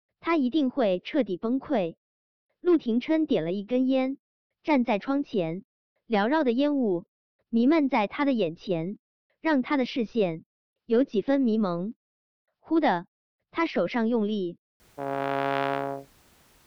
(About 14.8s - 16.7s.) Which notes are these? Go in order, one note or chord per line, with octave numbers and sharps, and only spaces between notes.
C#3